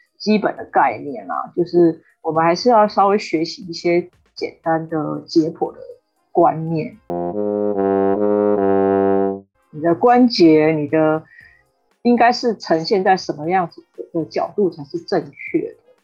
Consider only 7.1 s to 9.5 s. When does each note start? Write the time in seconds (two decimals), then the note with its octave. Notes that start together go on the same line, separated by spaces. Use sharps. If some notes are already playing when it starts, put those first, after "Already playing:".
Already playing: F2
7.33 G#2
7.75 G2
8.16 G#2
8.57 G2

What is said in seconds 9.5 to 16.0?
你的关节，你的应该是呈现在什么样子的角度才是正确的？